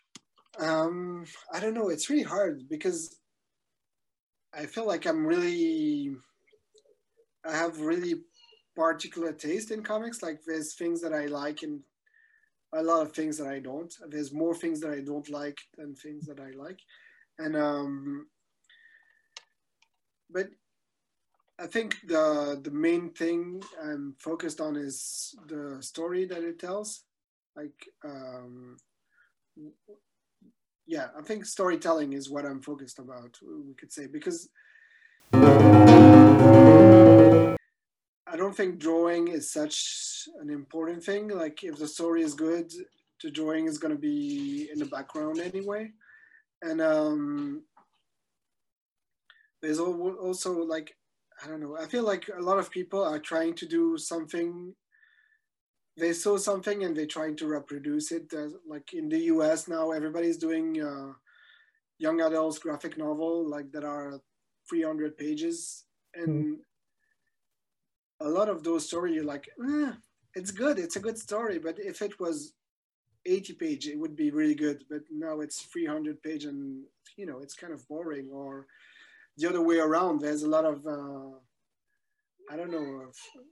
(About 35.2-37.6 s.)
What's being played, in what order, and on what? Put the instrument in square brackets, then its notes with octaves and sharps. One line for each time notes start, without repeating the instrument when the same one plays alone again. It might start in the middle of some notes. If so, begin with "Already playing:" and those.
[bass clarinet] A2 [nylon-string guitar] C3
[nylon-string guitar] D3
C#3
[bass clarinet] A2
[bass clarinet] G#2 [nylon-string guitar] C3
[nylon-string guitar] B2
A#2
C3
C3
C#3
[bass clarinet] A2 [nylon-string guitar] C3
[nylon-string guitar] C3
D#3
G3
F#3
E3
D#3
E3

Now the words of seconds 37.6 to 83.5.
I don't think drawing is such an important thing. Like if the story is good, the drawing is going to be in the background anyway. And um, there's also like, I don't know, I feel like a lot of people are trying to do something. They saw something and they're trying to reproduce it. Like in the US now, everybody's doing uh, young adults graphic novel like that are 300 pages. And mm a lot of those stories you're like eh, it's good. It's a good story. But if it was 80 page it would be really good. But now it's 300 page and you know it's kind of boring. Or the other way around there's a lot of uh, i don't know